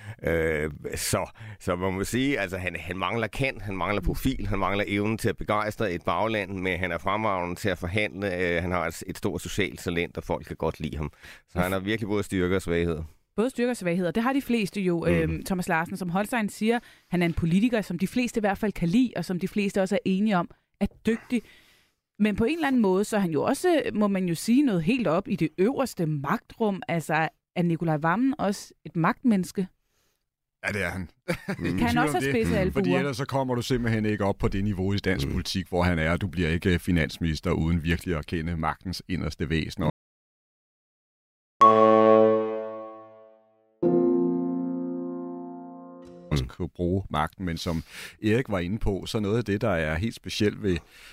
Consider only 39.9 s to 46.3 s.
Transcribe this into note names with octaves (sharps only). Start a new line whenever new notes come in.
A2 C#6
F3 A#3 C4 F4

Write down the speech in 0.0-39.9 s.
Øh, så, så man må sige, altså, han, han mangler kant, han mangler profil, han mangler evnen til at begejstre et bagland, men han er fremragende til at forhandle. Øh, han har et, et stort socialt talent, og folk kan godt lide ham. Så han har virkelig både styrke og svaghed. Både styrker og svagheder. Det har de fleste jo. Mm. Øhm, Thomas Larsen, som Holstein siger, han er en politiker, som de fleste i hvert fald kan lide, og som de fleste også er enige om, er dygtig. Men på en eller anden måde, så er han jo også, må man jo sige, noget helt op i det øverste magtrum. Altså, er Nikolaj Vammen også et magtmenneske? Ja, det er han. kan han også have spidset albuer? Fordi ellers så kommer du simpelthen ikke op på det niveau i dansk mm. politik, hvor han er. Du bliver ikke finansminister uden virkelig at kende magtens inderste væsen, og mm.